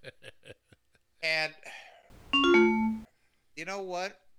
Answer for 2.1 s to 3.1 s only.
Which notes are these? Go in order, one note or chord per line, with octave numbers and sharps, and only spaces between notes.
C#4
F4
A3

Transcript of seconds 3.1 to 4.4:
you know what?